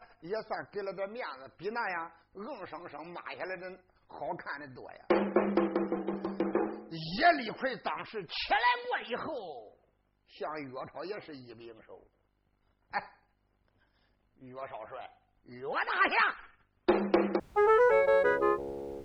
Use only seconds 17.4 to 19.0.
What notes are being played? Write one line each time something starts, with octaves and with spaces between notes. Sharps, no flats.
G#4
A4
B4
F#3 A4 C#5
A4 C#5
C#2 G#4 B4
F4 G#4
C#2